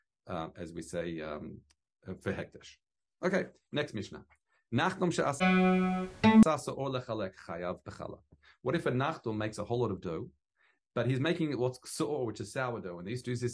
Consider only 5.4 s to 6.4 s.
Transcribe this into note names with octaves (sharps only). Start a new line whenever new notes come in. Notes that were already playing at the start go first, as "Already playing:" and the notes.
Already playing: F#3
A3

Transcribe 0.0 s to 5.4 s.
uh, as we say, um, for hekdesh. Okay, next Mishnah. Nachdom